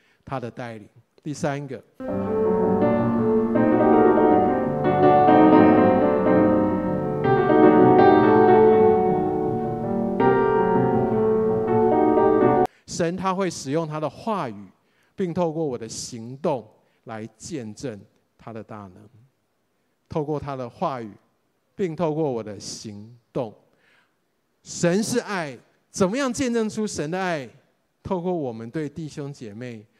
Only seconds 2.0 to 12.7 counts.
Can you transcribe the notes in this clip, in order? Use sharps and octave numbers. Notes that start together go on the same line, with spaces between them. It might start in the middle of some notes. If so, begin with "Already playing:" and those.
Already playing: C4
G2
A3
F#3
G2
A#2 D4
A#2
A3
A3
A#2 C4 D#4
A#2 F#4
D#4 G4
A3 A#4
F#4 A4
A3
D#4
G2 D4
G3 C4
D3
G2 D4 F#4
A2 D4 F#4
A3
C4 D#4
F#3
C4 D#4
A2
G2 C4
A3
D4
F#3
C4 D#4
G2
G2
F#3
D3
A3
C3 G4
F#4
A3
D#4
F#3 D4 F#4
C3
A2 D#4 G4
A2
F#4 A4
A3
F#4 A4
A3
G2 F#4 A4
F#3
D#3
A3
A#2
A#2
G3
G3
C3 G4 A#4
A3
F#3
C3
A2
A3
F#3
A2
A#2 F#4 A4
A#2
D#4 G4
A3
D#4 G4
A3
C3 D4 F#4